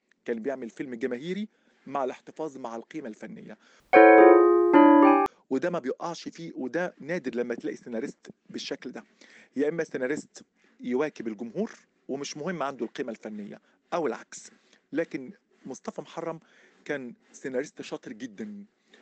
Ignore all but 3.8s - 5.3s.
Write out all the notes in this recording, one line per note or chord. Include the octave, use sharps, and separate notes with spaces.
E4 A4 C5 C#5 F#5
F4 G#4
D4 E4 C#5 B5
G4 G5 G#5